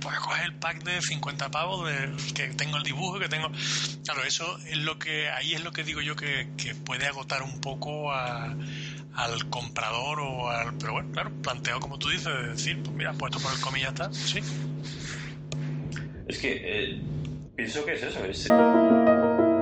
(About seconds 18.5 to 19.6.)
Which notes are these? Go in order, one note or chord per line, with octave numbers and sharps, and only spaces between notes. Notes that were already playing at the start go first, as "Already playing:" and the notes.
Already playing: A#3 E4 D#5
A#4
E4
A#3
D#5
A#4
E4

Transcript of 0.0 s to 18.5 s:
pues voy a coger el pack de 50 pavos de que tengo el dibujo, que tengo... Claro, eso es lo que, ahí es lo que digo yo que, que puede agotar un poco a- al comprador o al... Pero bueno, claro, planteado como tú dices, de decir, pues mira, puesto por el cómic ya está, sí. Es que eh, pienso que es eso, es